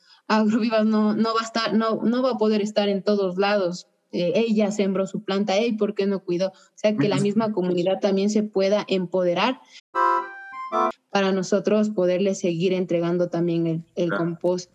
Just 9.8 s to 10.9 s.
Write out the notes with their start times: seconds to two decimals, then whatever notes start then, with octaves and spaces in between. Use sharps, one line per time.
9.95 F4 G4 C5 B5 E6
10.22 G5
10.53 C6
10.72 A3 B3 F4 E5 D6